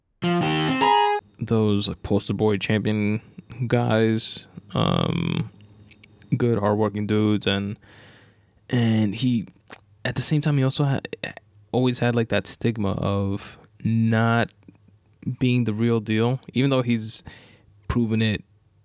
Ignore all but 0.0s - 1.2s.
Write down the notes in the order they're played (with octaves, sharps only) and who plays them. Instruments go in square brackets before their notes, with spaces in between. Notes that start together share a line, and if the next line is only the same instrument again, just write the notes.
[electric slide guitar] F3
D#3 G4
C4
[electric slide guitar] G#4 [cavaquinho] A#5 B5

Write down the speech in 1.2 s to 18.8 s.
those like poster boy champion guys, um, good hardworking dudes, and and he at the same time he also had always had like that stigma of not being the real deal, even though he's proven it,